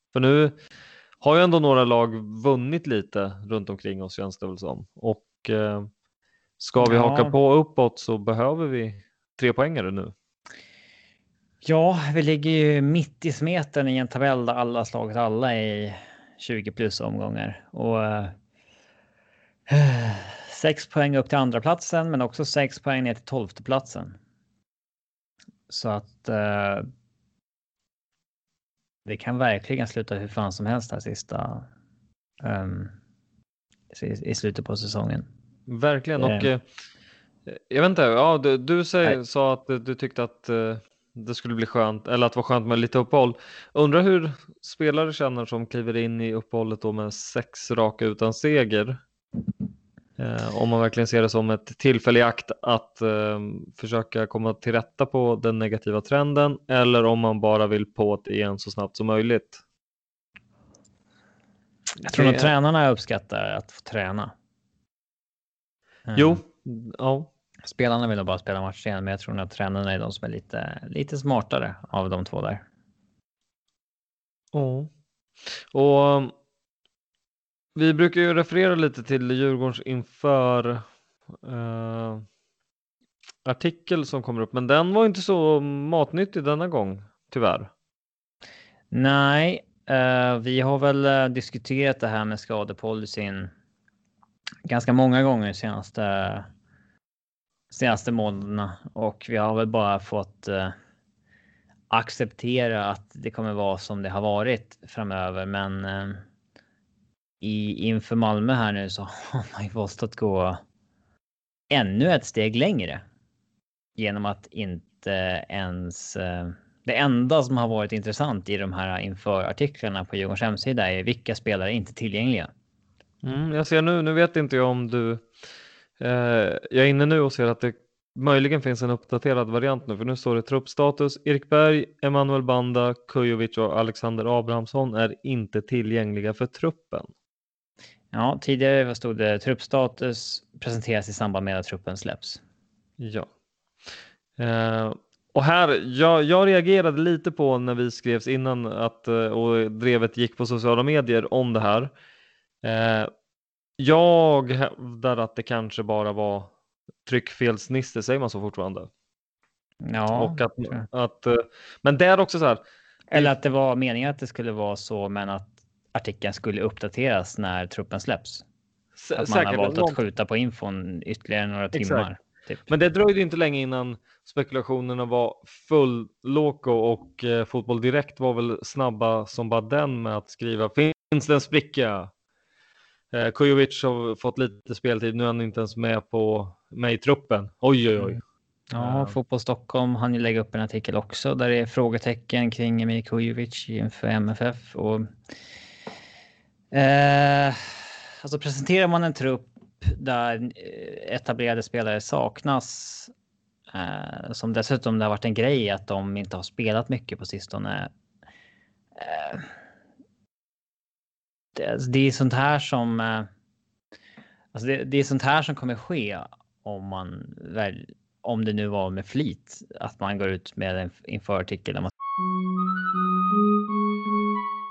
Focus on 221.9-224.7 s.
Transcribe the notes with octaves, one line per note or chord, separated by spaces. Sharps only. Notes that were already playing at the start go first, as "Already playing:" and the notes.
C#6
F#3
D#6
E6
F#6
E6
F#3 D#6
G#3
G#3 C#6
G#3
B5
C#6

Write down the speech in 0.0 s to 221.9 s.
För nu har ju ändå några lag vunnit lite runt omkring oss känns det väl som. Och eh, ska vi ja. haka på uppåt så behöver vi tre poängare nu. Ja, vi ligger ju mitt i smeten i en tabell där alla slagit alla i 20 plus omgångar. Och äh, sex poäng upp till andra platsen men också sex poäng ner till tolfte platsen. Så att uh, det kan verkligen sluta hur fan som helst här sista um, i, i, slutet på säsongen. Verkligen och uh, jag vet inte, ja, du, du säger, sa att du tyckte att uh, det skulle bli skönt, eller att det var skönt med lite uppehåll. Undrar hur spelare känner som kliver in i uppehållet då med sex raka utan seger. Eh, om man verkligen ser det som ett tillfälle i akt att eh, försöka komma till rätta på den negativa trenden eller om man bara vill på det igen så snabbt som möjligt. Jag tror det... att tränarna uppskattar att få träna. Jo, mm. ja. Spelarna vill nog bara spela match igen, men jag tror att tränarna är de som är lite, lite smartare av de två där. Ja. Och vi brukar ju referera lite till Djurgårdens inför eh, artikel som kommer upp, men den var inte så matnyttig denna gång, tyvärr. Nej, eh, vi har väl eh, diskuterat det här med skadepolicyn ganska många gånger senaste senaste månaderna och vi har väl bara fått eh, acceptera att det kommer vara som det har varit framöver. Men eh, i, inför Malmö här nu så har man ju valt att gå ännu ett steg längre. Genom att inte ens... Eh, det enda som har varit intressant i de här inför-artiklarna på Djurgårdens hemsida är vilka spelare är inte tillgängliga. Mm, jag ser nu, nu vet inte jag om du Eh, jag är inne nu och ser att det möjligen finns en uppdaterad variant nu, för nu står det truppstatus. Erik Berg, Emanuel Banda, Kujovic och Alexander Abrahamsson är inte tillgängliga för truppen. Ja, tidigare stod det truppstatus presenteras i samband med att truppen släpps. Ja. Eh, och här, jag, jag, reagerade lite på när vi skrevs innan att, eh, och drevet gick på sociala medier om det här. Eh, jag hävdar att det kanske bara var tryckfelsnisse, säger man så fortfarande? Ja. Och att, att, men det är också så här. Eller att det var meningen att det skulle vara så, men att artikeln skulle uppdateras när truppen släpps. att man säkert, har valt att skjuta på infon ytterligare några timmar. Typ. Men det dröjde inte länge innan spekulationerna var full loco och eh, Fotboll Direkt var väl snabba som bara den med att skriva finns det en spricka? Eh, Kujovic har fått lite speltid, nu är han inte ens med, på, med i truppen. Oj, oj, oj. Mm. Ja, uh, Fotboll Stockholm han ju lägga upp en artikel också där det är frågetecken kring Emir Kujovic inför MFF. Och, eh, alltså presenterar man en trupp där eh, etablerade spelare saknas, eh, som dessutom det har varit en grej att de inte har spelat mycket på sistone. Eh, det, alltså det är sånt här som... Eh, alltså det, det, är sånt här som kommer ske om man väl, om det nu var med flit, att man går ut med en införartikel där man